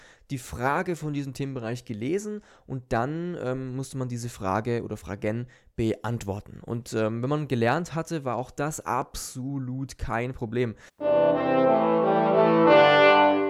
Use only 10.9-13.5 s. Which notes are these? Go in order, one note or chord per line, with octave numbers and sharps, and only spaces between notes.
E2 C3 E3 D4
E2 C3 E3 C4
A2 E3 A3
A2 E3 G3
A2 E3 A3
G2 D3 D4
G2 D3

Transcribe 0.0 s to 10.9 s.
die Frage von diesem Themenbereich gelesen und dann ähm, musste man diese Frage oder Fragen beantworten. Und ähm, wenn man gelernt hatte, war auch das absolut kein Problem.